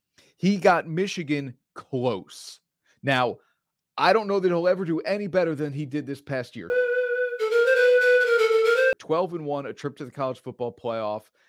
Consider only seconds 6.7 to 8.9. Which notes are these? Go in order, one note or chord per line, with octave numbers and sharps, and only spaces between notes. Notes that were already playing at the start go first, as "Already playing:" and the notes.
Already playing: B4
A4
A#4
C5
B4
B4
B4
A#4
A4
A4
A#4
C5